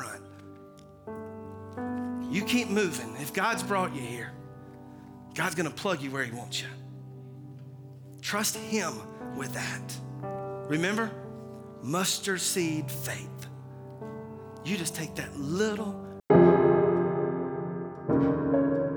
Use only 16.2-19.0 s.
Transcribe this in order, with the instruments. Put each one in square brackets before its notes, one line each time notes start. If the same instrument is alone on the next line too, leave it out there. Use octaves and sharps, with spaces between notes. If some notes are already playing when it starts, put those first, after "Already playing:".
[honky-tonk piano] G1 F2 C3 F3 G#4
F1 D#2 C#3
C#5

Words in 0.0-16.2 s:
run. You keep moving. If God's brought you here, God's gonna plug you where He wants you. Trust Him with that. Remember, mustard seed faith. You just take that little